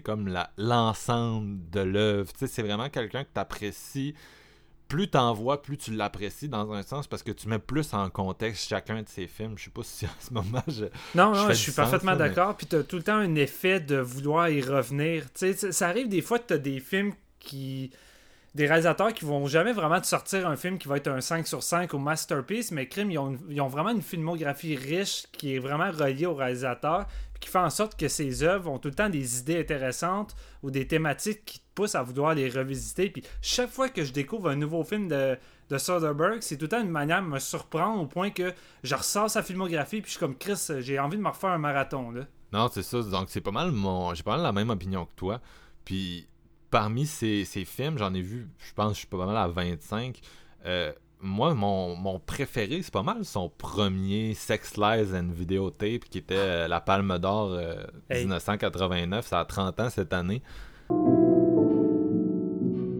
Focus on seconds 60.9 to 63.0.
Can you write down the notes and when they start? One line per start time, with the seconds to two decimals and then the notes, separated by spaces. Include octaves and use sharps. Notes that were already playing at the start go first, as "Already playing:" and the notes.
Already playing: C2 B2 F#3 D#4 F4
61.05 C2 B2 F#3 E4
61.31 D#4
61.57 A#1 G#2 D#3 F#3 A4
62.09 A#1 G#2 D#3 F#3
62.61 C2 B2 F#3